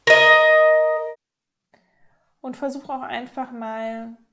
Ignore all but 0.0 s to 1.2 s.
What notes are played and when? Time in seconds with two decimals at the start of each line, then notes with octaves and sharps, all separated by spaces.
0.07 A#4 D#5